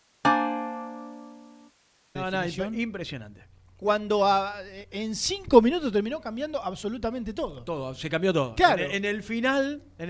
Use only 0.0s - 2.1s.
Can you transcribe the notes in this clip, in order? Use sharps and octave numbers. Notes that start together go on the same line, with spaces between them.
A#3 D4 C5 G#5